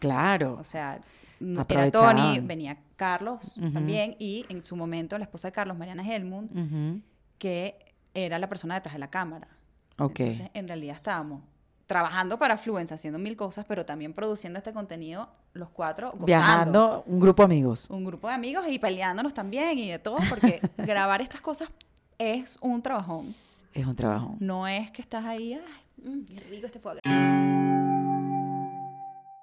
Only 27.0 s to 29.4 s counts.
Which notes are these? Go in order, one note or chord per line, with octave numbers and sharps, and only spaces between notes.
C#3 F#3 G5